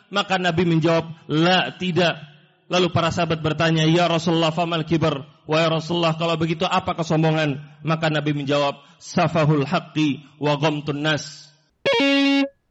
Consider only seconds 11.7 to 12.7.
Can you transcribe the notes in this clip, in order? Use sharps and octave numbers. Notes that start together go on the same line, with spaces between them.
C#5
A#4
C#4